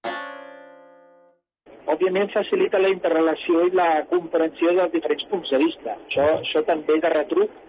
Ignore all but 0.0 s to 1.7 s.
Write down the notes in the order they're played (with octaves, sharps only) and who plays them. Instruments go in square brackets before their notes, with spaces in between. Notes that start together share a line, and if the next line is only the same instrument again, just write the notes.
[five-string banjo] F3 C#4 D4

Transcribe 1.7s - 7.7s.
òbviament facilita la interrelació i la comprensió dels diferents punts de vista. Això, això també de retruc